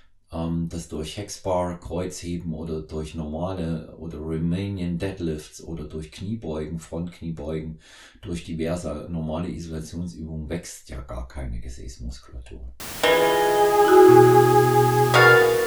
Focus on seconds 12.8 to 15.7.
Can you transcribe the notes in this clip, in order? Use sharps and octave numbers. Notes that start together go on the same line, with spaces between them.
E3 F4 G#4 D#5
E4 F#4
B2
B3 F#4 A#4 F5 A6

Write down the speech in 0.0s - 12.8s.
ähm, dass durch Hexbar, Kreuzheben oder durch normale oder Romanian Deadlifts oder durch Kniebeugen, Frontkniebeugen, durch diverse normale Isolationsübungen wächst ja gar keine Gesäßmuskulatur.